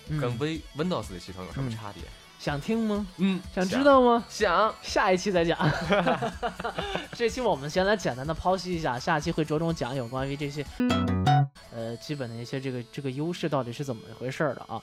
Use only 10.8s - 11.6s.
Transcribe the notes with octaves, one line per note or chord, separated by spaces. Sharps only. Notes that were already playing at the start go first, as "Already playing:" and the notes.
Already playing: B3
F#2 E5
F#2
C#3 F#5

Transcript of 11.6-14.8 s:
呃基本的一些这个这个优势到底是怎么一回事的啊。